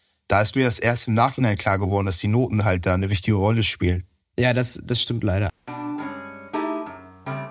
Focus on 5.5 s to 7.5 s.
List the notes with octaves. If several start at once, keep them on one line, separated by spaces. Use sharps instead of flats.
B2 D4
G2 G#3 C#4
A3 D#4 E4 G4 G#4
F#2
C#3 G3 A3 C4